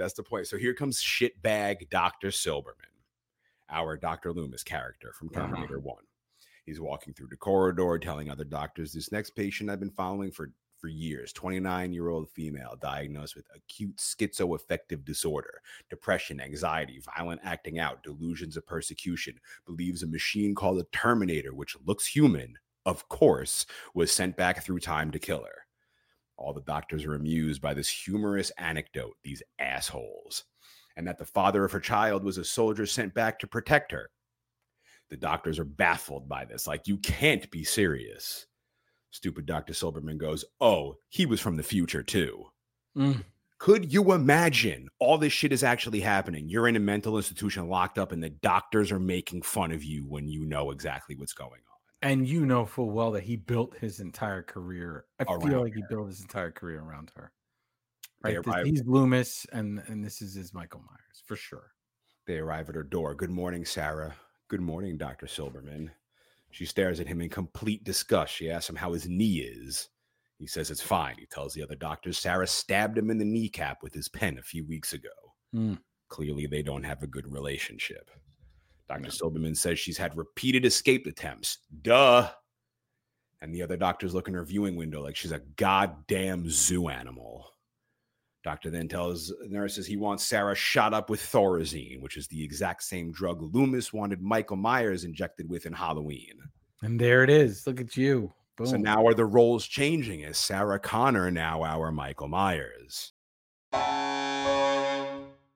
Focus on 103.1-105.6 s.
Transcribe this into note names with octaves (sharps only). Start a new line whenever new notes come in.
C#3 E5 F#5 A5
C#5